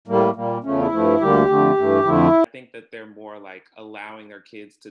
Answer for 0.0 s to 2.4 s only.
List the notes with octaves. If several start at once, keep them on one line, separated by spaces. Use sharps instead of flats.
A2 G3 A#3
A#2 G3 A#3
E2 C#3 F3 A3 C#4
E4
G2 F3 A3
D2 D3 G3 A#3 G4
F2 D3 A3
G2 E3 A3
F2 D3 F3 A3 E4